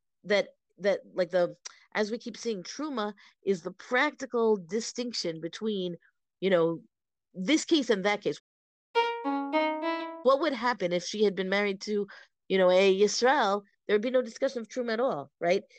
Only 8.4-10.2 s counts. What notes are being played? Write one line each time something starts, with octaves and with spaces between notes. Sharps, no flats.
A#4
C#4
D#4
E4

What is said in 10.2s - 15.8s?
What would happen if she had been married to you know a Yisrael there would be no discussion of Truma at all, right?